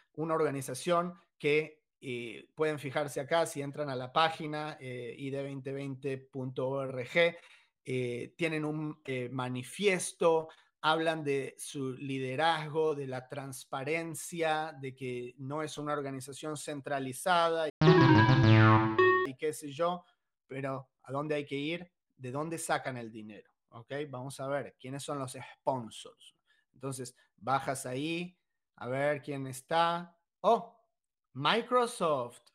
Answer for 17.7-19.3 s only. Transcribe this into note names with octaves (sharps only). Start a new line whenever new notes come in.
D#3
E3 F#4
C3 E4
D#4
A2
E4
C3
A2
F#4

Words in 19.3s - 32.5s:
y qué sé yo, pero ¿a dónde hay que ir? ¿De dónde sacan el dinero? ¿Ok? Vamos a ver quiénes son los sponsors. Entonces, bajas ahí, a ver quién está. Oh, Microsoft,